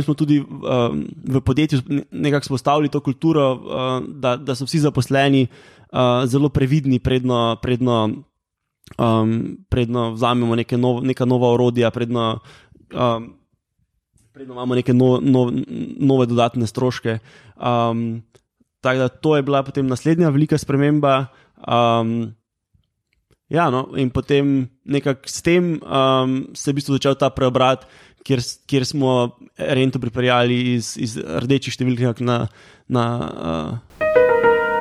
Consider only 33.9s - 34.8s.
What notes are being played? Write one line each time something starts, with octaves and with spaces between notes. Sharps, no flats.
D#5
B4
A#4
A#4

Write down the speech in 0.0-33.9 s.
smo tudi um, v podjetju nekako spostavili to kulturo, uh, da, da so vsi zaposleni uh, zelo previdni, predno, predno, um, predno vzamemo nov, neka nova orodja, predno. Um, Predno imamo neke no, no, nove dodatne stroške. Um, tako da to je bila potem naslednja velika sprememba. Um, ja, no, in potem nekako s tem um, se je v bistvu začel ta preobrat, kjer, kjer smo rento pripeljali iz, iz rdečih številk na, na, uh,